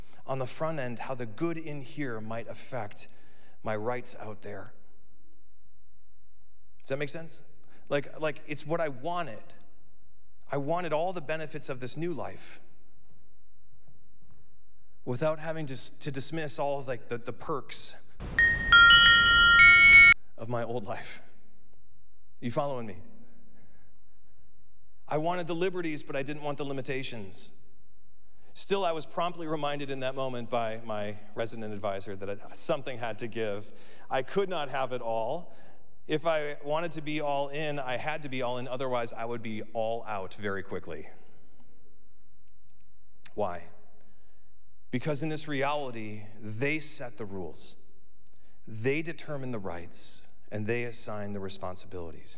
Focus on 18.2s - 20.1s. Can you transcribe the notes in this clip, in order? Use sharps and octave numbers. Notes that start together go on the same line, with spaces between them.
A#6
F6
F#7
A#6
F#7
C#7
C#7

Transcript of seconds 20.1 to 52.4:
of my old life. You following me? I wanted the liberties, but I didn't want the limitations. Still, I was promptly reminded in that moment by my resident advisor that something had to give. I could not have it all. If I wanted to be all in, I had to be all in, otherwise, I would be all out very quickly. Why? Because in this reality, they set the rules, they determine the rights, and they assign the responsibilities.